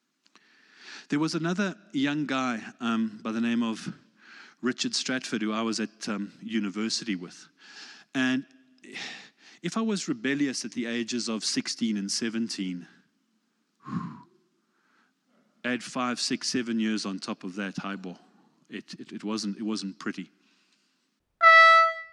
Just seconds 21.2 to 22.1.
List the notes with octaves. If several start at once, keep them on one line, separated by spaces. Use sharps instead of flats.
E5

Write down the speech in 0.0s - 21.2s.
There was another young guy um, by the name of Richard Stratford, who I was at um, university with. And if I was rebellious at the ages of 16 and 17, add five, six, seven years on top of that highball. It, it, it wasn't, it wasn't pretty.